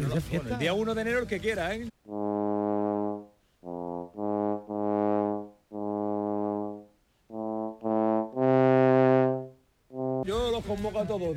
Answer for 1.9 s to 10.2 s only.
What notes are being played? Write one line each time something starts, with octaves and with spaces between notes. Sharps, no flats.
G#2
F2
G#2
G#2
G#2
A2
A2
C3
C3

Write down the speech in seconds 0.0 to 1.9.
el día 1 de enero el que quiera, ¿eh?